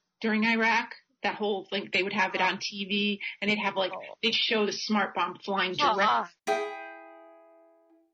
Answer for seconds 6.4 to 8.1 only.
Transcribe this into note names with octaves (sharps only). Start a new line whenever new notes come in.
E4 G#4 G5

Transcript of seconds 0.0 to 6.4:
during Iraq? That whole thing, they would have it on TV and they'd have like, oh. they'd show the smart bomb flying direct uh-huh.